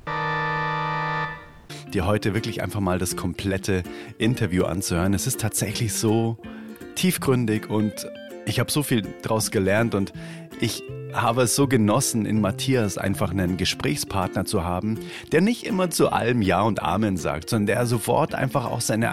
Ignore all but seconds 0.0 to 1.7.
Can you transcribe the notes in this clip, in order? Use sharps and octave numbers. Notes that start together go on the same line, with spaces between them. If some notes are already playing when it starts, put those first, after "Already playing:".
D#3 A#4 B4 D5 A5